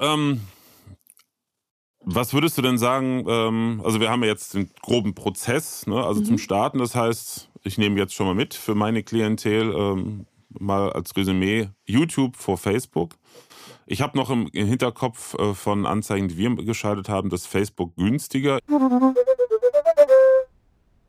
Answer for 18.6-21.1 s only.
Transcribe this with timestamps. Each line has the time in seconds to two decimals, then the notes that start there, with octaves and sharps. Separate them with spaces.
18.69 D4
18.79 C4
18.89 B3
19.00 C4
19.16 B4
19.27 C5
19.39 B4
19.50 A4
19.62 B4
19.74 D5
19.85 E5
19.97 D5
20.09 C5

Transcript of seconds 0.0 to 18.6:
Ähm, was würdest du denn sagen? Ähm, also wir haben ja jetzt den groben Prozess, ne? also mhm. zum Starten. Das heißt, ich nehme jetzt schon mal mit für meine Klientel ähm, mal als Resümee YouTube vor Facebook. Ich habe noch im Hinterkopf äh, von Anzeigen, die wir geschaltet haben, dass Facebook günstiger